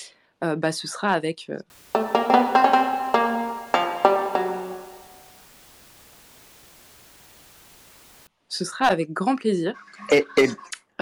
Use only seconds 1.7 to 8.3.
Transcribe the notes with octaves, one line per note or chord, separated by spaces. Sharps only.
A3
A#3
C4
B3
C4
C#4
C4
A#3
F3
G3
F#3